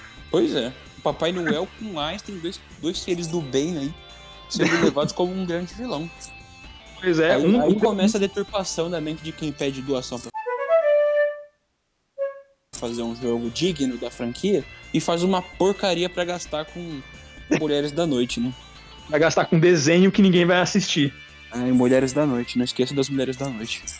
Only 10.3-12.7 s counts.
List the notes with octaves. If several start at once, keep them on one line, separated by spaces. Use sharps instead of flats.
A5
B4
C#5
E5
D5
C#5